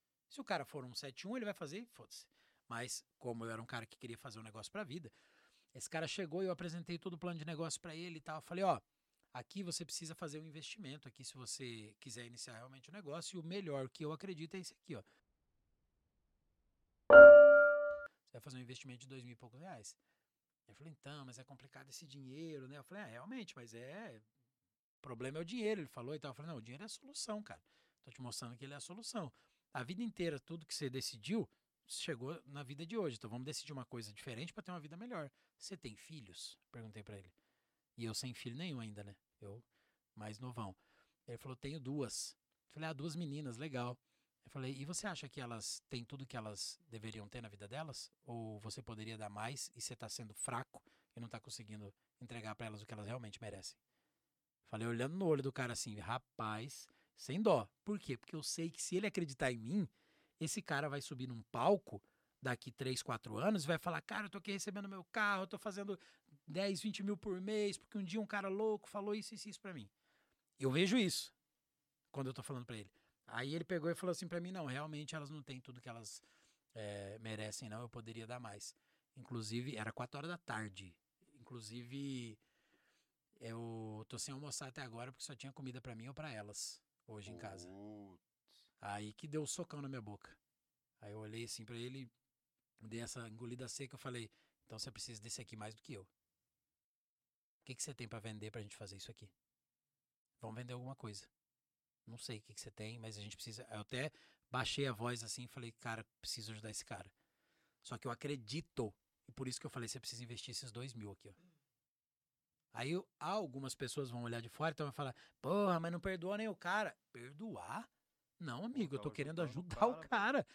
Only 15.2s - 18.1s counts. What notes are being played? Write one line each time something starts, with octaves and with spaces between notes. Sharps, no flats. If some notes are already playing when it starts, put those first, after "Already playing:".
D5 F6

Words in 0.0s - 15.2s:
Se o cara for um 71, ele vai fazer, foda-se. Mas, como eu era um cara que queria fazer um negócio pra vida, esse cara chegou e eu apresentei todo o plano de negócio pra ele e tal. Eu falei, ó, aqui você precisa fazer um investimento aqui se você quiser iniciar realmente o negócio. E o melhor que eu acredito é esse aqui, ó.